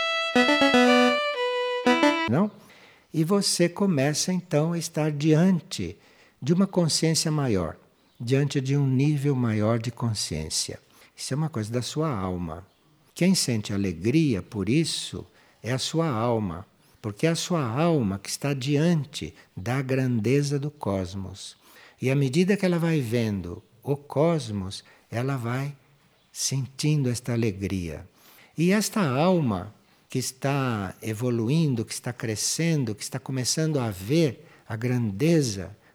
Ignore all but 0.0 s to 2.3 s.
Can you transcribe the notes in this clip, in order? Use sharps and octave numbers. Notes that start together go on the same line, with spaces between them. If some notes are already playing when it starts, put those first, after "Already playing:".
Already playing: E5
B3 E5
D4
C#4
B3
D5
B4
B3 E4
D4